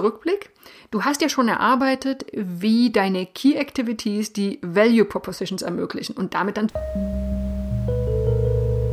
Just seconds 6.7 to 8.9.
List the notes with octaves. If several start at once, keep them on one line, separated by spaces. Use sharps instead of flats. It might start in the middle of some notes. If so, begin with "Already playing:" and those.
C2 D#5
G3
C2
C2
C2
A#2
C2 B4
C2 A4
A#2 A#4
C2 B4
C2